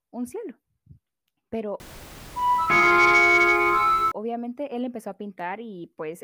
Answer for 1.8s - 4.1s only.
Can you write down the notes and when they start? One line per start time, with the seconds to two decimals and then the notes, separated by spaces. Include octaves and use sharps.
2.36 B5
2.58 E6
2.70 F4 G#4 C#7
2.96 C#7
3.73 E6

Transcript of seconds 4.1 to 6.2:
obviamente él empezó a pintar y pues